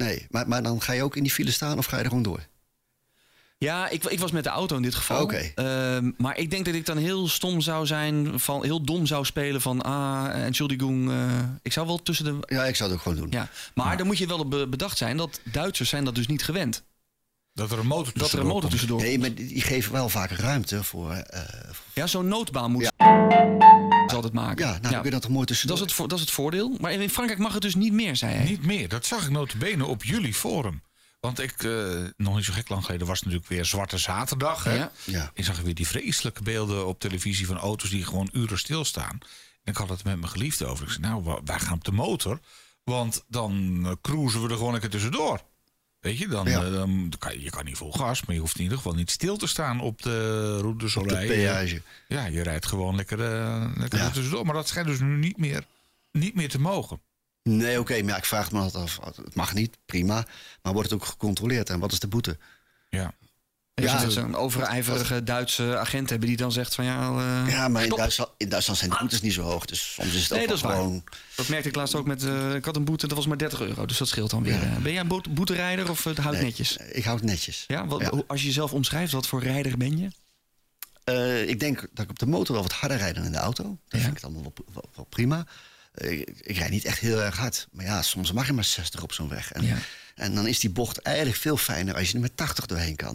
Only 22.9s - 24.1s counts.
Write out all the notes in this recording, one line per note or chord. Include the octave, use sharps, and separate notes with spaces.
G2 F3 A3 A5
F5
A5
A#5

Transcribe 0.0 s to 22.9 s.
Nee, maar, maar dan ga je ook in die file staan of ga je er gewoon door? Ja, ik, ik was met de auto in dit geval. Oké. Ehm, maar ik denk dat ik dan heel stom zou zijn, van, heel dom zou spelen van, ah, Entschuldigung. eh ik zou wel tussen de... Ja, ik zou het ook gewoon doen. Ja, maar dan moet je wel be- bedacht zijn dat Duitsers zijn dat dus niet gewend. Dat er een motor Dat er een tussendoor motor komt. tussendoor Nee, maar die geven wel vaak ruimte voor... eh, Ja, zo'n noodbaan moeten ja.